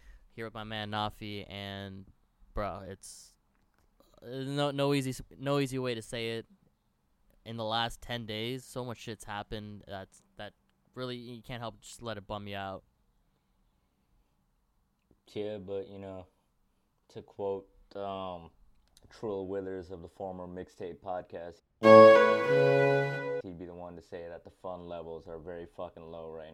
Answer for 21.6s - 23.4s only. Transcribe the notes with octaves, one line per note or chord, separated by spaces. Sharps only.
A2 C#5
B4
C#3 B4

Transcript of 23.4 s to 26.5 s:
he'd be the one to say that the fun levels are very fucking low right